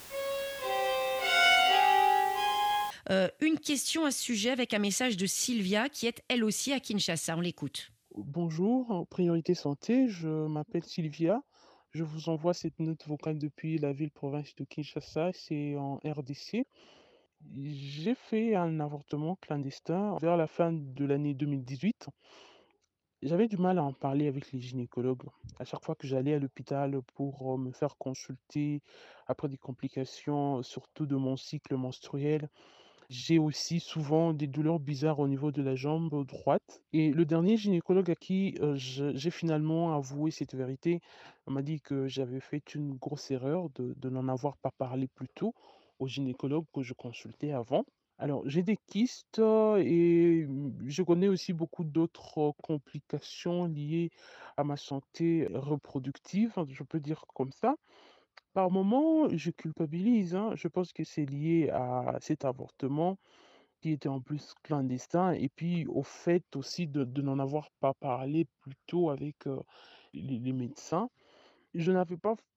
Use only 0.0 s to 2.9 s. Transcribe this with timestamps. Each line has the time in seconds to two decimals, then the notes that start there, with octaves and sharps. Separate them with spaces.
0.11 C#5
0.61 G4 C5
1.21 F5 F#5
1.68 G4 G#4
2.36 G#5 C6